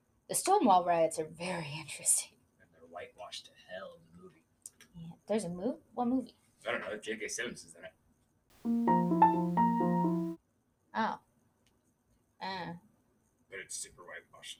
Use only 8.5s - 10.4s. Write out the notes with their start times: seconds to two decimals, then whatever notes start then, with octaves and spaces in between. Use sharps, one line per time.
8.65 A#3
8.87 F3 A#5
9.11 E4
9.22 A5
9.34 F3
9.57 A#3 A#5
9.80 F3
10.04 E4